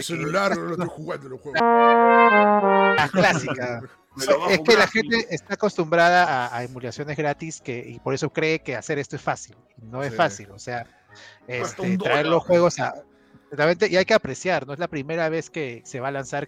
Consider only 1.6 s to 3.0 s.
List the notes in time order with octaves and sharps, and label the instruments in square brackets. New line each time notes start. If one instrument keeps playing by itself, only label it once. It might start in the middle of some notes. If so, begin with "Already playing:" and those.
Already playing: [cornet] A#3
[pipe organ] D5
C5
[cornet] G#3
[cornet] G3 [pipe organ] A#4